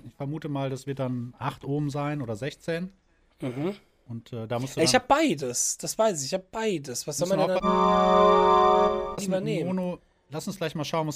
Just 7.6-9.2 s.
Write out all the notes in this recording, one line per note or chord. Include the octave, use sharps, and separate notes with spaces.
F#3 G#3 D6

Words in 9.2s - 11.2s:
lieber nehmen? Mono. Lass uns gleich mal schauen, was